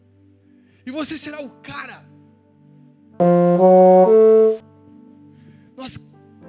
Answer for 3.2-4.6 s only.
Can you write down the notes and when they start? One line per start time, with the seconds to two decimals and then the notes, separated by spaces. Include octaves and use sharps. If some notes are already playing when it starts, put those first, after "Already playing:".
Already playing: F3
3.59 F#3
4.06 A3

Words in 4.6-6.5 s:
Nós